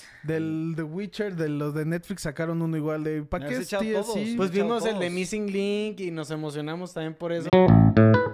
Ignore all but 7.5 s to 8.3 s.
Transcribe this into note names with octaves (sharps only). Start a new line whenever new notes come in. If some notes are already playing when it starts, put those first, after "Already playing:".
F#3
A1
A2
B4